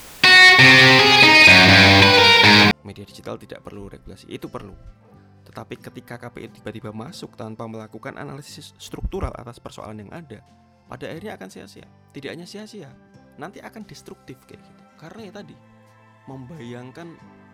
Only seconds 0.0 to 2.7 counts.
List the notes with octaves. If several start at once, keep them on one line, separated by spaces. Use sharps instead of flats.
F#4
C3
G#4
D#4
F#2
G2
B4
A#4
G#2